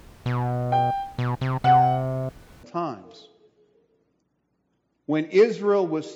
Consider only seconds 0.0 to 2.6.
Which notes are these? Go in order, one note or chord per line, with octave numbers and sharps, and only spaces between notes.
B2
G5
B2
C3
C3 F#5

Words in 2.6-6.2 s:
times. When Israel was